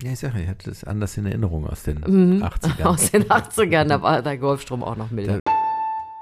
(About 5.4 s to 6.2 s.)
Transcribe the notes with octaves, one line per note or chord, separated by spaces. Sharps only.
A5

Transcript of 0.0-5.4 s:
Ja, ich sage, ich hatte es anders in Erinnerung aus den 80ern. Mhm. Aus den 80ern, da war der Golfstrom auch noch Da, milder.